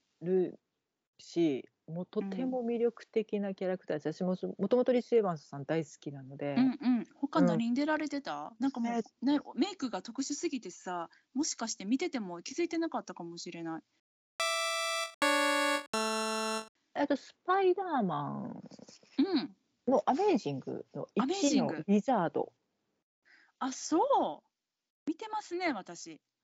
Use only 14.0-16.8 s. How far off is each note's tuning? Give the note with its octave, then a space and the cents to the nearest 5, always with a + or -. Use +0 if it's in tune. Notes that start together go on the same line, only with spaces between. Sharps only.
E5 +5 D6 +0
D4 -5 C#5 +0
A3 -5 E6 +45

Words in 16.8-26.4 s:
えっとスパイダーマン うん、のアメージングの1アメージング。のリザード。あそう。見てますね私。